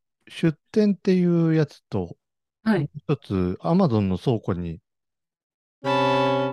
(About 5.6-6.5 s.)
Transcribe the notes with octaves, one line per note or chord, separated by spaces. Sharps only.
C3 C#4 A5 B5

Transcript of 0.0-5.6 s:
出店っていうやつと、はい。一つ、アマゾンの倉庫に、